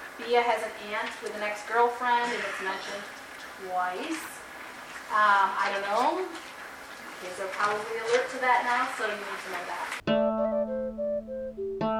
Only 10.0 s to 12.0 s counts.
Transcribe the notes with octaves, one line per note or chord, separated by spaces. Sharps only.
A3 D5
D5
E5
D5
C5
D5
C5
G4
A3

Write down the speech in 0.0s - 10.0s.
Bea has an aunt with an ex-girlfriend, and it's mentioned twice. Um, I don't know. Kids are probably alert to that now, so you need to know that.